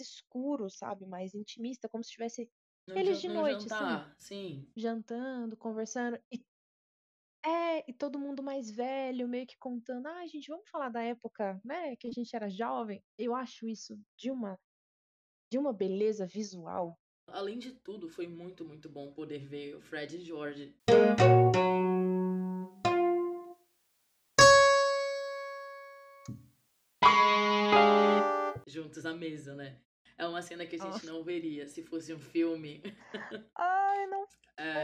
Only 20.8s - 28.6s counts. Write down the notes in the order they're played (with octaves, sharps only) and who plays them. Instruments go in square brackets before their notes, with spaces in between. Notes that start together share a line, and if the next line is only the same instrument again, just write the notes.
[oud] G#3 A#3
A#2 F#4 C#5
F#3
F4
[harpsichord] C#5 C#6
[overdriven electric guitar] G#3 [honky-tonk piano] B5 C#6
[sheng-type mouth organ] D4 G4 [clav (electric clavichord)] G#4 F5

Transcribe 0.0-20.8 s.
escuro, sabe? Mais intimista, como se estivesse No eles de no noite, assim, jantar, sim. jantando, conversando e é, e todo mundo mais velho, meio que contando: "Ai, gente, vamos falar da época, né, que a gente era jovem". Eu acho isso de uma de uma beleza visual. Além de tudo, foi muito, muito bom poder ver o Fred e George